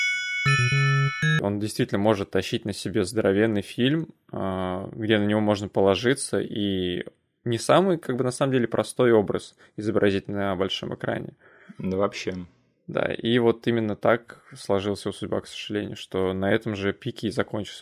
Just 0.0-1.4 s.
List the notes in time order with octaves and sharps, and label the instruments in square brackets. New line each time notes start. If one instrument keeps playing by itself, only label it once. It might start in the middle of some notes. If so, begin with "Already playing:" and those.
Already playing: [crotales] F#6 C#7 F#7
[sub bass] C#3 [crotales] E6 A6 D#7
[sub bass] B2
C#3
[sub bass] D#3 [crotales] G#6